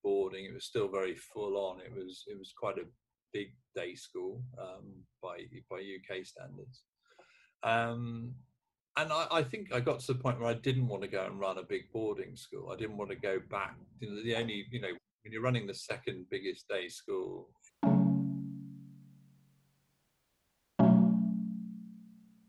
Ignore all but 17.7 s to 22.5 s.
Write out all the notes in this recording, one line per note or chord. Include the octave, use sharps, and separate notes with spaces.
C#3 F#3 A3 C#4
B2 F#3 A3 C#4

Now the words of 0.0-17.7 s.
boarding. It was still very full on. It was it was quite a big day school um, by by UK standards. Um, and I, I, think I got to the point where I didn't want to go and run a big boarding school. I didn't want to go back. You know, the only, you know, when you're running the second biggest day school